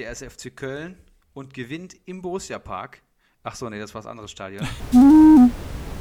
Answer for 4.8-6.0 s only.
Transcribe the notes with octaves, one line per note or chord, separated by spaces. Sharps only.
B3
C#4
D#4
B3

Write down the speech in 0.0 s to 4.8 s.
der SFC Köln und gewinnt im Borussia Park. Ach so, nee, das war das andere Stadion.